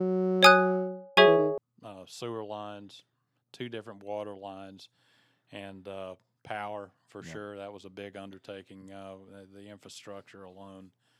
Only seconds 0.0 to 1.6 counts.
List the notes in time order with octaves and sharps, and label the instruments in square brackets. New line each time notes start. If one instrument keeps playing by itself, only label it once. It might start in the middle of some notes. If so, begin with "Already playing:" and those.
Already playing: [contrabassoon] F#3
[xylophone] C#5 G#5 D#6 F#6
[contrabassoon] F#3 [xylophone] G#4 C#5 E5 G#5 C#6
[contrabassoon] E3
D#3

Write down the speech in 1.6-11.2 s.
uh, sewer lines, two different water lines, and uh, power for Yeah. sure. That was a big undertaking. Uh, the- infrastructure alone